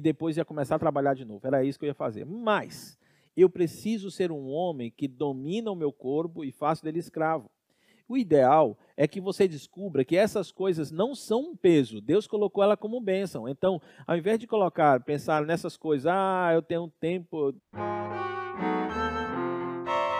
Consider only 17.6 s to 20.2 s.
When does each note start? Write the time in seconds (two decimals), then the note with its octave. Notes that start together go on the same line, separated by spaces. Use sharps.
17.74 G#2 F3 G#3
18.13 F#4 G4
18.56 F#3 G#3 A3 B3 D#4 F#4
18.91 D#2 B3 A4 E6 G6
19.28 C3 F3
19.86 C5 D5 E5 A#5 C6 C#6